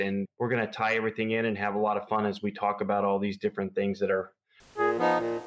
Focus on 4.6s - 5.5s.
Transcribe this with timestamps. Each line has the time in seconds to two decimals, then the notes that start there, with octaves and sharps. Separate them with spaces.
4.77 A#2 G#4
4.98 F3 B3 D#4
5.17 A#2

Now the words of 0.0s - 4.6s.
And we're going to tie everything in and have a lot of fun as we talk about all these different things that are